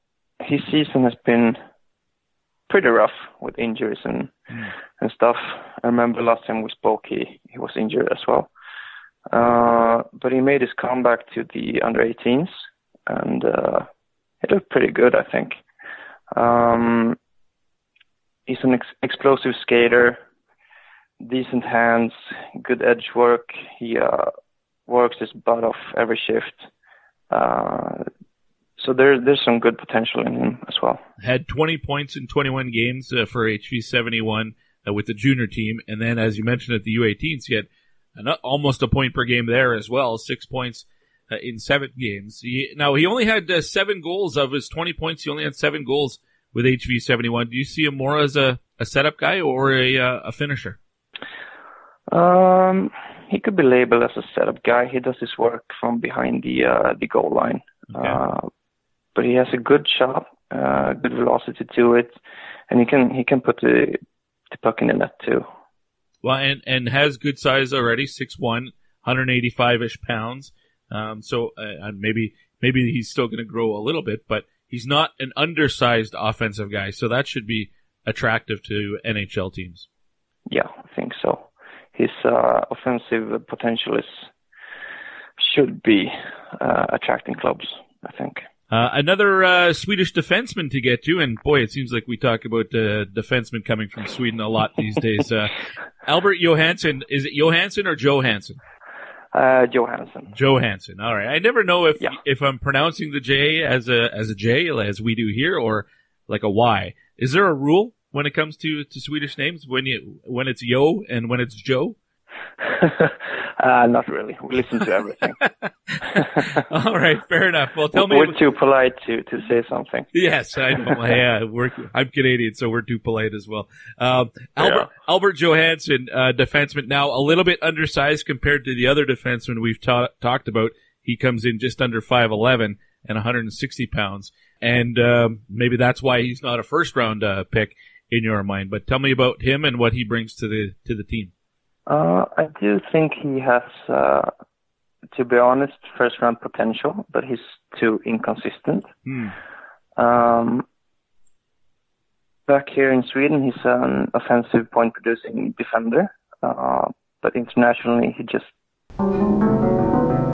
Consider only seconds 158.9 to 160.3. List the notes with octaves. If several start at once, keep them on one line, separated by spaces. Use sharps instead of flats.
F#3 G3
E2
G#3
D#3
A3
C3
F#3 A#3
E2
D#3 B3
C3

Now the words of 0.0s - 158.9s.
his season has been pretty rough with injuries and and stuff. I remember last time we spoke, he he was injured as well. Uh, but he made his comeback to the under 18s, and uh, it looked pretty good, I think. Um, he's an ex- explosive skater, decent hands, good edge work. He uh, works his butt off every shift. Uh, so there, there's some good potential in him as well. Had 20 points in 21 games uh, for HV 71 uh, with the junior team, and then as you mentioned at the U18s, he had an, almost a point per game there as well, six points uh, in seven games. He, now he only had uh, seven goals of his 20 points. He only had seven goals with HV 71. Do you see him more as a, a setup guy or a, uh, a finisher? Um, he could be labeled as a setup guy. He does his work from behind the uh, the goal line, uh, but he has a good shot, uh, good velocity to it, and he can he can put the the puck in the net too. Well, and, and has good size already, 6'1", 185 ish pounds. Um, so uh, maybe maybe he's still going to grow a little bit, but he's not an undersized offensive guy, so that should be attractive to NHL teams. Yeah, I think so. His uh, offensive potential is should be uh, attracting clubs. I think. Uh, another uh, Swedish defenseman to get to, and boy, it seems like we talk about uh, defensemen coming from Sweden a lot these days. Uh, Albert Johansson, is it Johansson or Johansson? Uh, Johansson. Johansson. All right. I never know if if I'm pronouncing the J as a as a J as we do here or like a Y. Is there a rule when it comes to, to Swedish names when you when it's Yo and when it's Joe? uh, not really. We listen to everything. All right, fair enough. Well, tell me. We're too polite to, to say something. Yes, I know. yeah, we're, I'm Canadian, so we're too polite as well. Um, Albert, Albert Johansson, uh, defenseman, now a little bit undersized compared to the other defensemen we've ta- talked about. He comes in just under 5'11 and 160 pounds. And, um, maybe that's why he's not a first round, uh, pick in your mind. But tell me about him and what he brings to the, to the team. Uh, I do think he has, uh, to be honest, first round potential, but he's too inconsistent. Hmm. Um, back here in Sweden, he's an offensive point producing defender, uh, but internationally, he just